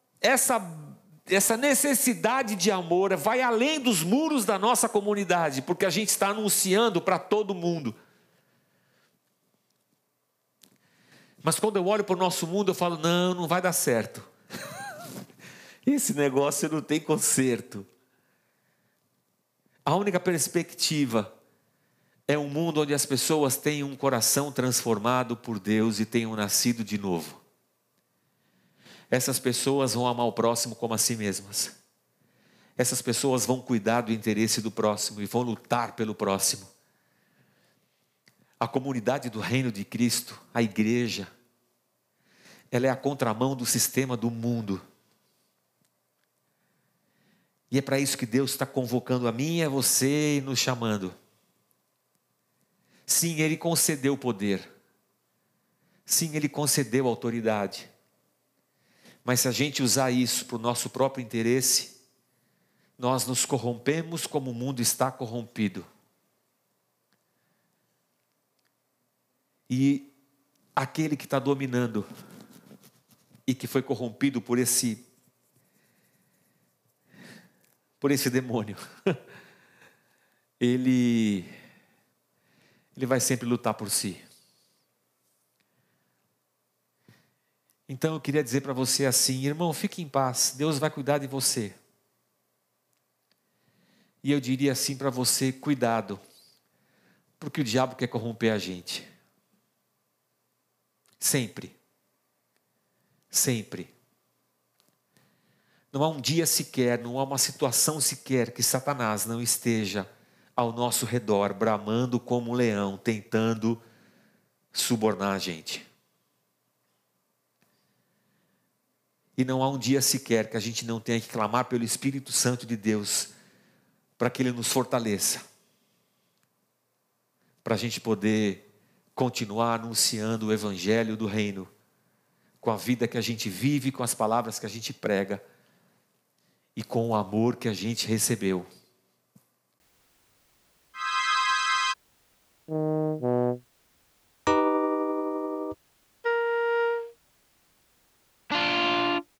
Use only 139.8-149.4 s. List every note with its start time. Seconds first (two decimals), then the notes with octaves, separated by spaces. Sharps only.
140.93 C6 D#6 E6 G6 G#6 B6
142.70 D#3
143.22 B2
144.47 D#4 G4 B4 D#5 A#5 D6
146.25 A#4
148.51 D4 F4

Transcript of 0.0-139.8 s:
essa essa necessidade de amor vai além dos muros da nossa comunidade, porque a gente está anunciando para todo mundo. Mas quando eu olho para o nosso mundo, eu falo: não, não vai dar certo. Esse negócio não tem conserto. A única perspectiva é um mundo onde as pessoas têm um coração transformado por Deus e tenham nascido de novo essas pessoas vão amar o próximo como a si mesmas. Essas pessoas vão cuidar do interesse do próximo e vão lutar pelo próximo. A comunidade do reino de Cristo, a igreja, ela é a contramão do sistema do mundo. E é para isso que Deus está convocando a mim e a você e nos chamando. Sim, Ele concedeu poder. Sim, Ele concedeu autoridade. Mas se a gente usar isso para o nosso próprio interesse, nós nos corrompemos como o mundo está corrompido. E aquele que está dominando e que foi corrompido por esse por esse demônio, ele ele vai sempre lutar por si. Então eu queria dizer para você assim, irmão, fique em paz, Deus vai cuidar de você. E eu diria assim para você: cuidado, porque o diabo quer corromper a gente. Sempre. Sempre. Não há um dia sequer, não há uma situação sequer que Satanás não esteja ao nosso redor, bramando como um leão, tentando subornar a gente. E não há um dia sequer que a gente não tenha que clamar pelo Espírito Santo de Deus para que Ele nos fortaleça, para a gente poder continuar anunciando o Evangelho do Reino, com a vida que a gente vive, com as palavras que a gente prega e com o amor que a gente recebeu.